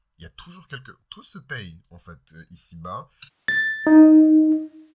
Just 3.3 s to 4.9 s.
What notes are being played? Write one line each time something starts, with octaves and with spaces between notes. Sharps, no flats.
A6
D#4